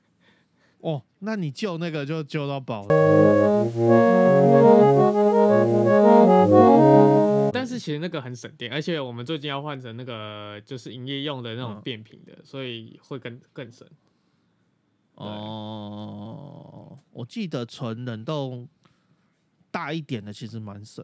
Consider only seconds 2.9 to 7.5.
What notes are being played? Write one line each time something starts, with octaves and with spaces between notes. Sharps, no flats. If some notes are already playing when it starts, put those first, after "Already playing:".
Already playing: D#3 C#5
G#2
G#3
G#3
A#2
A#2
A#3 C#5
F#3
C#3
A#3
C#5
G#3 A#4
C#3 G#4
G#3 F#4
G#3 G#4
G#4
G#3 A#4
A#2 C#5
G#3
G#3 C#5
A#3 A#4
F#3
G#4
G#2
F#4
A#3
C#4
C#3 D#4
G#3
G#3
C#3